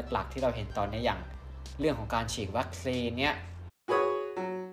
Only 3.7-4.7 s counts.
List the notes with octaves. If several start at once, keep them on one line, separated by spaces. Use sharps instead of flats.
F#4 G#4 B4 C#5 D#6
F#3